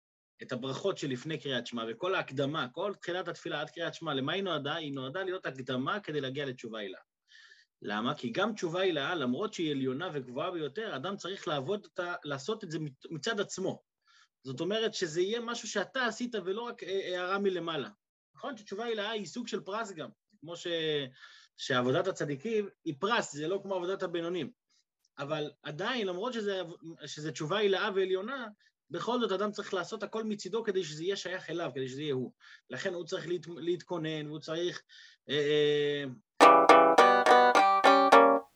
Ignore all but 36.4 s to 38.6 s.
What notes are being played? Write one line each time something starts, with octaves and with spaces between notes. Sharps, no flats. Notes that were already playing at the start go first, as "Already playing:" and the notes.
C#3 E3 G3
C#3 E3 G3
B2 G3 B3
B2 G3 B3
G3 C#4 G4
G3 C#4 G4
G3 A#3 C#4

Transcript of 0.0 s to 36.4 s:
את הברכות שלפני קריאת שמע, וכל ההקדמה, כל תחילת התפילה עד קריאת שמע, למה היא נועדה? היא נועדה להיות הקדמה כדי להגיע לתשובה הילאה. למה? כי גם תשובה הילאה, למרות שהיא עליונה וגבוהה ביותר, אדם צריך לעבוד אותה, לעשות את זה מצד עצמו. זאת אומרת שזה יהיה משהו שאתה עשית ולא רק הערה מלמעלה. נכון שתשובה הילאה היא סוג של פרס גם, כמו ש... שעבודת הצדיקים היא פרס, זה לא כמו עבודת הבינונים. אבל עדיין, למרות שזה, שזה תשובה הילאה ועליונה, בכל זאת אדם צריך לעשות הכל מצידו כדי שזה יהיה שייך אליו, כדי שזה יהיה הוא. לכן הוא צריך להת, להתכונן, והוא צריך... אה,